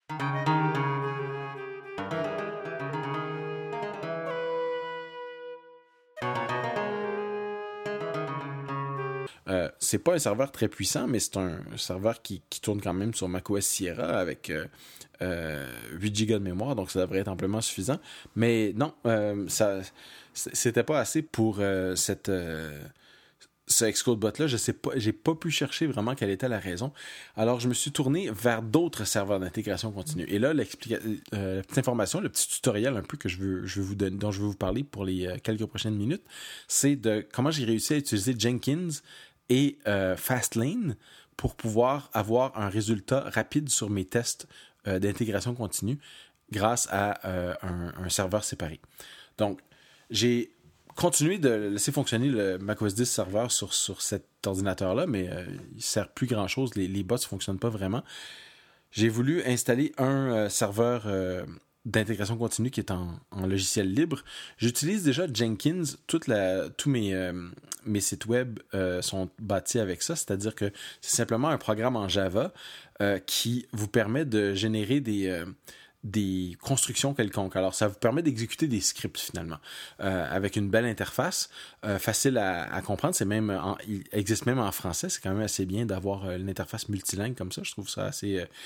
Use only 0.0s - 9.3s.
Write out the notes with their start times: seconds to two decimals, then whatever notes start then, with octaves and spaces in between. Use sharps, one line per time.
0.09 D#3
0.19 C#3 G5
0.33 D#5
0.46 D#3 G#4
0.60 G4
0.74 C#3 G#4
1.02 G#4
1.19 G4
1.29 G#4
1.56 G4
1.83 G4
1.98 G2 A#4
2.11 E3 A#4
2.24 G3 G#4
2.38 G#3 G4
2.49 G#4
2.60 G4
2.65 E3
2.80 C#3
2.89 A#4
2.93 D#3 G#4
3.03 C#3
3.14 D#3
3.73 A#3
3.82 G#3
3.93 G3
4.03 E3
4.26 C#5
4.31 B4
6.17 D#5
6.22 B2 C#5
6.35 A#2
6.49 B2 D#5
6.64 A#3
6.76 G#3 C#5
6.90 A#4
7.04 G4
7.18 G#4
7.86 G#3
8.01 E3
8.14 D#3
8.27 C#3
8.41 C#3
8.68 C#3
8.96 G4